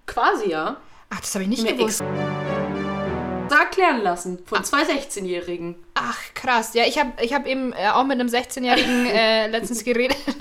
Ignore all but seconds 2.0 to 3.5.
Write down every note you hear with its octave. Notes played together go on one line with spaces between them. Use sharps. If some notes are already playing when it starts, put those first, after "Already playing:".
Already playing: G2 D3 F#3
D5
D#2 D3 G3 C#5
D5
E2 B2 F#3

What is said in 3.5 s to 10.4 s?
extra erklären lassen von zwei 16-Jährigen. Ach, krass. Ja, ich habe ich hab eben äh, auch mit einem 16-Jährigen äh, letztens geredet